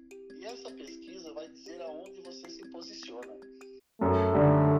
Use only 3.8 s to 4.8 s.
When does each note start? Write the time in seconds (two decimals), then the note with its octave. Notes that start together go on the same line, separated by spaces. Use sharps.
4.01 F#2 A3
4.33 D3 G3